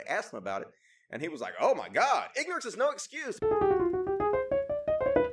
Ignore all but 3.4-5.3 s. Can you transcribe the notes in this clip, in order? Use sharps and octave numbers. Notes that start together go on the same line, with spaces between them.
A4
G#4
G4
F#4
F4
F#4
G4
G#4
C5
C#5
D5
D#5
C5
C#5
B4